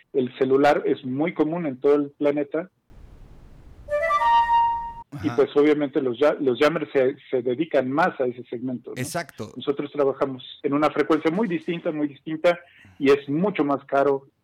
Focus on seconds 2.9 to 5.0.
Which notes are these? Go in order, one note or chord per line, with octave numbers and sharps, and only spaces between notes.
D5
E5
D6
A#5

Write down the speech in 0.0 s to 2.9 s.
el celular es muy común en todo el planeta